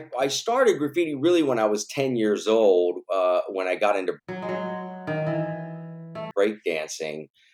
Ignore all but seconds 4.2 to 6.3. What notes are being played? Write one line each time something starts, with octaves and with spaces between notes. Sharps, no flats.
F#3
G#3
F#3
D#3
E3
A3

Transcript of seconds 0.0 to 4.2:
I started graffiti really when I was 10 years old, uh, when I got into